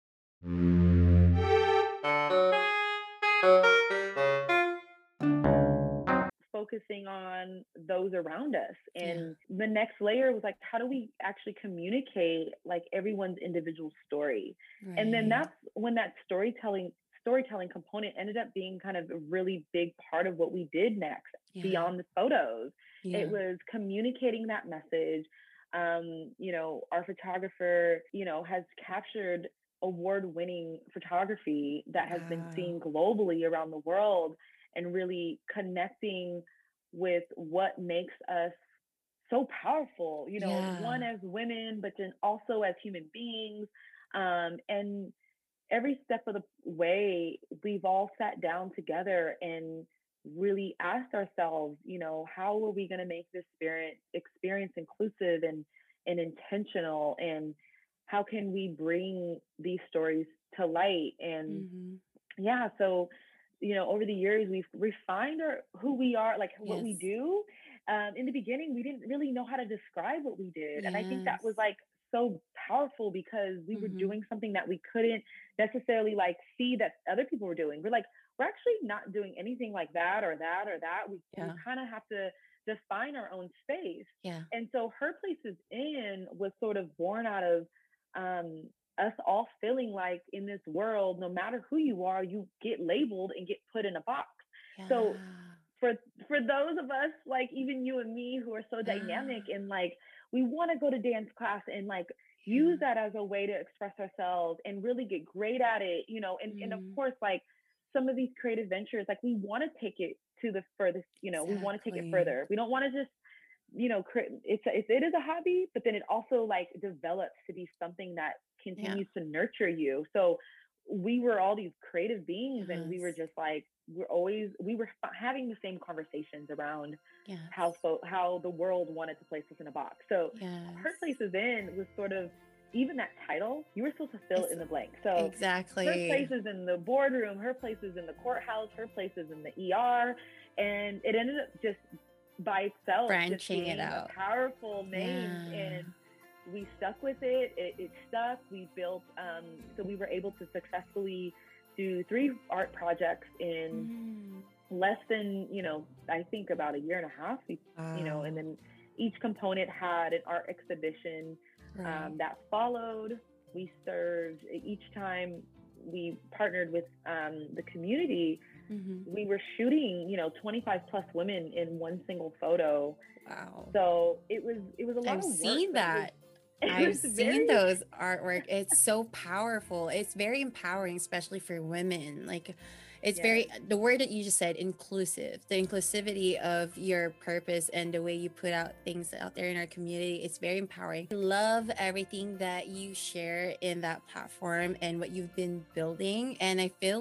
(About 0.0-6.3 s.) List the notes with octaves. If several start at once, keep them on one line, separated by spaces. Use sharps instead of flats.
F2
G4 A4 G5
D3
F#3
G#4
G#4
F#3
A#4
G3
C#3
F4
D2 D4
C#2
F#3 C4 D#4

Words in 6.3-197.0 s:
focusing on those around us and yeah. the next layer was like how do we actually communicate like everyone's individual story right. and then that's when that storytelling storytelling component ended up being kind of a really big part of what we did next yeah. beyond the photos yeah. it was communicating that message um, you know our photographer you know has captured award winning photography that has wow. been seen globally around the world and really connecting with what makes us so powerful, you know, yeah. one as women, but then also as human beings. Um, and every step of the way, we've all sat down together and really asked ourselves, you know, how are we going to make this experience, experience inclusive and, and intentional and how can we bring these stories to light and mm-hmm. yeah so you know over the years we've refined our who we are like yes. what we do um, in the beginning we didn't really know how to describe what we did yes. and i think that was like so powerful because we mm-hmm. were doing something that we couldn't necessarily like see that other people were doing we're like we're actually not doing anything like that or that or that we, yeah. we kind of have to define our own space yeah and so her places in was sort of born out of um, us all feeling like in this world, no matter who you are, you get labeled and get put in a box. Yeah. So for for those of us, like even you and me, who are so dynamic and like we want to go to dance class and like use that as a way to express ourselves and really get great at it, you know, and, mm. and of mm-hmm. course, like some of these creative ventures, like we want to take it to the furthest, you know, exactly. we want to take it further. We don't want to just you know, it's a, it is a hobby, but then it also like develops to be something that continues yeah. to nurture you. So we were all these creative beings, yes. and we were just like we're always we were having the same conversations around yes. how so how the world wanted to place us in a box. So yes. Her Place Is In was sort of even that title, you were supposed to fill it's, in the blank. So exactly, her place is in the boardroom, her place is in the courthouse, her place is in the ER, and it ended up just by itself branching it out powerful name yeah. and we stuck with it. it it, stuck we built um, so we were able to successfully do three art projects in mm. less than you know i think about a year and a half we, wow. you know and then each component had an art exhibition right. um, that followed we served each time we partnered with um, the community Mm-hmm. We were shooting, you know, 25 plus women in one single photo. Wow. So it was it was a lot I've of seen that. I've seen very... those artwork. It's so powerful. It's very empowering, especially for women. Like it's yes. very the word that you just said inclusive the inclusivity of your purpose and the way you put out things out there in our community it's very empowering I love everything that you share in that platform and what you've been building and i feel